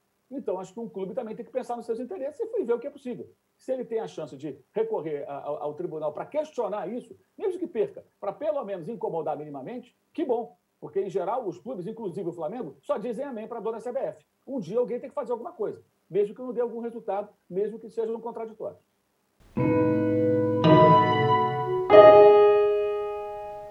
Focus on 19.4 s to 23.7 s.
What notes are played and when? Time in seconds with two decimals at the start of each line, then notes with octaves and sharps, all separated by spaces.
19.57 A2 C3 D#4 B4
20.64 D#3 F#4 A4 B5
21.90 G#4 D#5